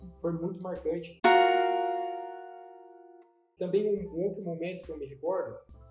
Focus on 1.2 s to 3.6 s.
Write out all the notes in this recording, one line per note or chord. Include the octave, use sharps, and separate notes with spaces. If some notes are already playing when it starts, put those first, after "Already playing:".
F4 F#4 A#4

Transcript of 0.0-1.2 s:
foi muito marcante.